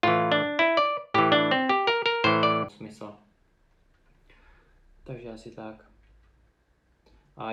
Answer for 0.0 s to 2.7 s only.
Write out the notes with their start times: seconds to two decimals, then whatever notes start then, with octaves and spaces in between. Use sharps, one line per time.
0.03 A2 E3 F4
0.32 D4
0.59 E4
0.77 D5
1.14 A2 E3 G4
1.32 D4
1.51 C4
1.69 G4
1.87 A#4
2.06 A#4
2.24 A2 E3 C5
2.43 D5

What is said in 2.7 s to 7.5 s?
smysl. Takže asi tak. A